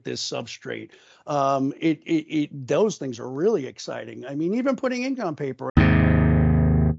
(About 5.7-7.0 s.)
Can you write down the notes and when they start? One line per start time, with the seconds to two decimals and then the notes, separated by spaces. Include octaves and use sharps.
5.77 D#2 G#2 C3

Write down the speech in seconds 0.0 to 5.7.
this substrate. Um, it, it, it those things are really exciting. I mean, even putting ink on paper.